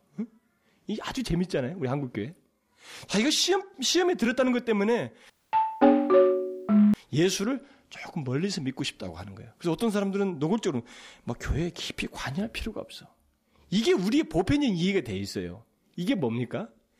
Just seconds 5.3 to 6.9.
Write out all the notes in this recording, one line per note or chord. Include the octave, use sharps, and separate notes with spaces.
A5
B3 D4 G#4 C#5 G5 G#5
F#4 C#5
G#3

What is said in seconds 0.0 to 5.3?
응? 이 아주 재밌잖아요. 우리 한국 교회. 자기가 시험 시험에 들었다는 것 때문에